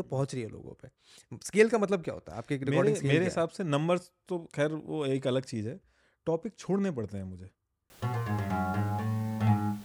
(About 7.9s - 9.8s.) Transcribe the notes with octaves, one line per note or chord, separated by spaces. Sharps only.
B2
A#2
G#2
G2
F#2
G#2
A2
A2
G#2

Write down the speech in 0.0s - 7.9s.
पहुँच रही है लोगों पे। स्केल का मतलब क्या होता है? आपके रिकॉर्डिंग मेरे हिसाब से नंबर्स तो खैर वो एक अलग चीज़ है। टॉपिक छोड़ने पड़ते हैं मुझे।